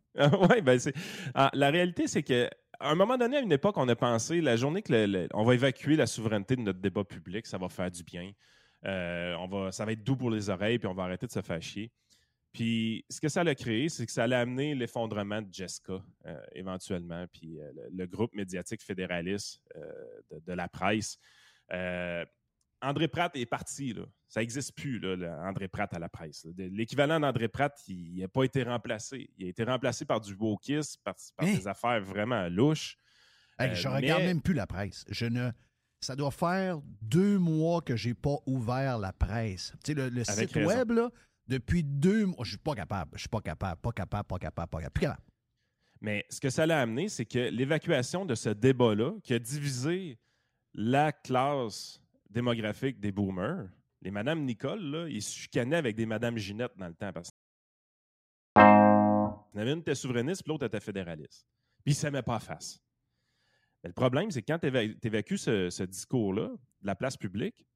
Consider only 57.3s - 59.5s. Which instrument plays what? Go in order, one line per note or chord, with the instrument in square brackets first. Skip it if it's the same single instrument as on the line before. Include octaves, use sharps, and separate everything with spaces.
[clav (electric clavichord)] G#2 C4 C5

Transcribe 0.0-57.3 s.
oui, ben. Ah, la réalité, c'est que un moment donné, à une époque, on a pensé la journée que on va évacuer la souveraineté de notre débat public, ça va faire du bien. Euh, on va, ça va être doux pour les oreilles, puis on va arrêter de se faire chier. Puis ce que ça a créé, c'est que ça allait amener l'effondrement de Jessica euh, éventuellement, puis euh, le, le groupe médiatique fédéraliste de, de la presse. André Pratt est parti, là. Ça n'existe plus, là, le André Pratt à la presse. L'équivalent d'André Pratt, il n'a pas été remplacé. Il a été remplacé par du kiss, par, par des affaires vraiment louches. Hey, je mais- regarde même plus la presse. Je ne. Ça doit faire deux mois que j'ai pas ouvert la presse. Tu sais, le, site raison. web, là, depuis deux mois, je suis pas capable. Je suis pas capable, pas capable, pas capable, pas capable. Plus capable. Mais ce que ça l'a amené, c'est que l'évacuation de ce débat-là, qui a divisé la classe démographique des boomers, les Madame Nicole, là, ils se chicanaient avec des Madame Ginette dans le temps, parce